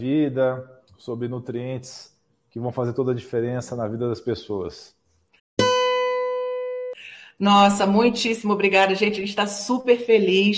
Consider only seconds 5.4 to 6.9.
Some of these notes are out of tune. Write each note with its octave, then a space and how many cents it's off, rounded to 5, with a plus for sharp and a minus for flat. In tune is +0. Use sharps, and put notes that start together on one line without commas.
B4 +25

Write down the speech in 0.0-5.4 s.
vida, sobre nutrientes que vão fazer toda a diferença na vida das pessoas.